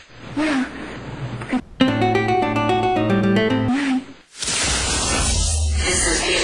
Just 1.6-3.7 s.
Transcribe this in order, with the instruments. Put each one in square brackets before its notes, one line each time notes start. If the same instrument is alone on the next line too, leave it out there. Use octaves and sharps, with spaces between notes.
[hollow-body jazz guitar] C4
A2 D4
F#4
G4
F#4
A2 D4
D4
F#4
F#4
A2 D#4
G3
G3
A3
A2 C4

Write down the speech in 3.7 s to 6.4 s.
night. This has been